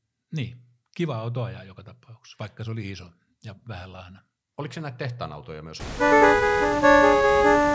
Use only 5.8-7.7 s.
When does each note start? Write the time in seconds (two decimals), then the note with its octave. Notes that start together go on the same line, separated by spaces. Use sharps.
6.00 D4 B4
6.12 A4
6.21 G#4 B4
6.42 G#4
6.61 D4
6.82 D4 C#5
7.03 G#4
7.23 G#4
7.44 D4